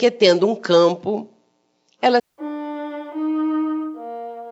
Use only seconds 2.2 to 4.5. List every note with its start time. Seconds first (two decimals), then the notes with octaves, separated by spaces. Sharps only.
2.40 D4
3.14 D#4
3.97 A#3